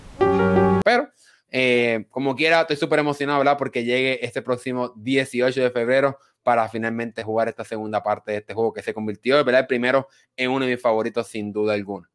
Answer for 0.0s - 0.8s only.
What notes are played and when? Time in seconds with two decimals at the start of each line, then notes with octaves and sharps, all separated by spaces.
0.21 G2 F#3 C#4 G4
0.39 A#4
0.56 G4